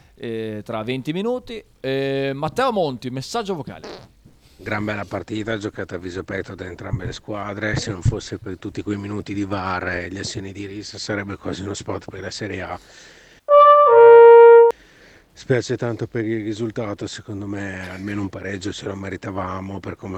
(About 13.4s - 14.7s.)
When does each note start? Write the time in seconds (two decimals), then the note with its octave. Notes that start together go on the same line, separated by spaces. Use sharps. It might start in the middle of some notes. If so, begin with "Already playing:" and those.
13.49 D5
13.88 A#4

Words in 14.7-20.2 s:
Spiace tanto per il risultato, secondo me almeno un pareggio ce lo meritavamo per come